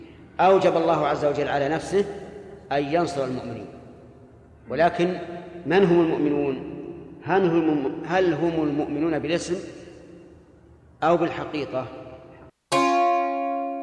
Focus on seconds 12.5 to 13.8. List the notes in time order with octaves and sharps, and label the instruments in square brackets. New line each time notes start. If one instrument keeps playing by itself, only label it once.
[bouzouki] C#4 F4